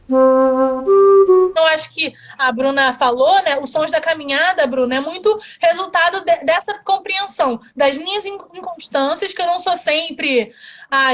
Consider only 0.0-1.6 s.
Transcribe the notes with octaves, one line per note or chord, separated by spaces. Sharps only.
C4
G4
F#4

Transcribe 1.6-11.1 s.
eu acho que a Bruna falou, né? Os sons da caminhada, Bruna, é muito resultado de, dessa compreensão das minhas inconstâncias, que eu não sou sempre ah,